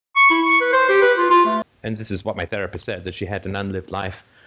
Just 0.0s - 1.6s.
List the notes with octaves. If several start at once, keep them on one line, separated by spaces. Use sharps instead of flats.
C#6
E4
C#6
B4
C5
G4
B4
F4
F4
A3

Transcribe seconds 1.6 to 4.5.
and this is what my therapist said, that she had an unlived life